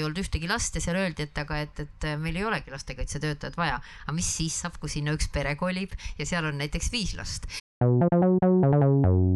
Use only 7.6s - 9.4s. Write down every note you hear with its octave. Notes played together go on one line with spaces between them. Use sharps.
B2
F3
F3
F#3
F#3
C#3
D3
C#3
F#2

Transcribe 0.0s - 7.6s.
olnud ühtegi last ja seal öeldi, et aga, et, et meil ei olegi lastekaitsetöötajat vaja. aga mis siis saab, kui sinna üks pere kolib ja seal on näiteks viis last,